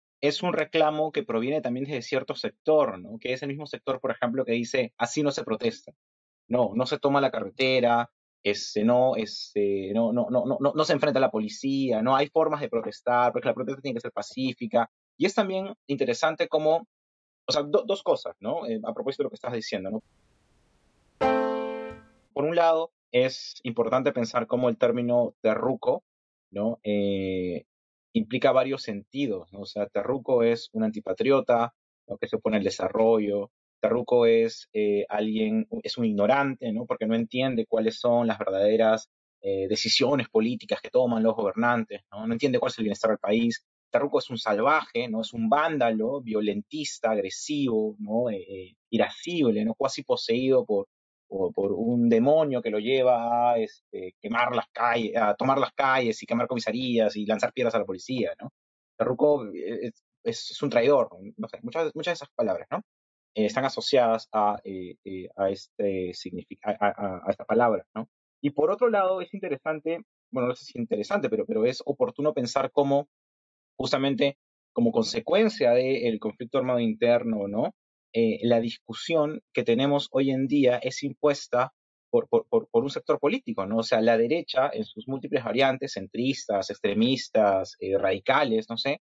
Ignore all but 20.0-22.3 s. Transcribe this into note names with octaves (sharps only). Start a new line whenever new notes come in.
A3 C4 C5 G5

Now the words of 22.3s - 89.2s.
Por un lado, es importante pensar cómo el término terruco, ¿no? Eh, implica varios sentidos, ¿no? O sea, terruco es un antipatriota, lo que se opone al desarrollo, terruco es eh, alguien, es un ignorante, ¿no? Porque no entiende cuáles son las verdaderas eh, decisiones políticas que toman los gobernantes, ¿no? No entiende cuál es el bienestar del país. Terruco es un salvaje, ¿no? Es un vándalo, violentista, agresivo, ¿no? Eh, irascible, ¿no? Casi poseído por, por, un demonio que lo lleva a este, quemar las calles, a tomar las calles y quemar comisarías y lanzar piedras a la policía, ¿no? Terruco es, un traidor, no sé, muchas, muchas de esas palabras, ¿no? Eh, están asociadas a, eh, eh, a, este, a, esta palabra, ¿no? Y por otro lado, es interesante, bueno, no sé si es interesante, pero, pero es oportuno pensar cómo, justamente, como consecuencia del conflicto armado interno, ¿no? la discusión que tenemos hoy en día es impuesta por, por, por, un sector político, ¿no? O sea, la derecha, en sus múltiples variantes, centristas, extremistas, radicales, no sé,